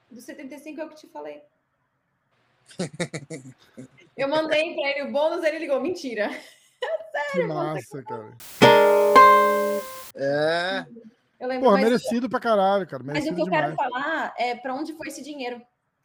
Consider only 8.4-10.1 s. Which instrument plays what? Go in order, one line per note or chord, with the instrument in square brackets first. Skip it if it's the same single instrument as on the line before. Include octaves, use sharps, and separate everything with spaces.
[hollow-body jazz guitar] G#3 D4 A#4
[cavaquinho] C5